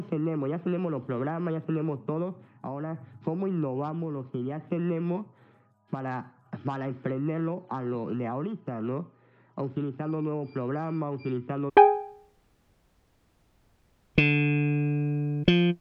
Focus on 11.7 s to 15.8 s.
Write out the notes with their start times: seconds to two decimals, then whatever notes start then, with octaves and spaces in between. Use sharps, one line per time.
11.77 G#4 G5 G#5
14.18 D3
15.48 F3